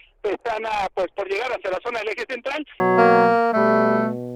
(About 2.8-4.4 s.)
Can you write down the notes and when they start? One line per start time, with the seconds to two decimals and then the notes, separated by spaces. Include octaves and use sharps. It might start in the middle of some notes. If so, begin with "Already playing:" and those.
Already playing: B2 F#3
2.98 A#3
3.53 B2 G3 A3